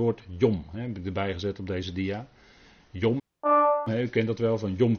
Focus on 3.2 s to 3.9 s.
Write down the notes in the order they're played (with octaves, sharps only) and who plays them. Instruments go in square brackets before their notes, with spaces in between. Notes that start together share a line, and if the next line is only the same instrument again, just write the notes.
[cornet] D4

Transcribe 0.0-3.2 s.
woord Jom, hè, heb ik erbij gezet op deze dia. Jom,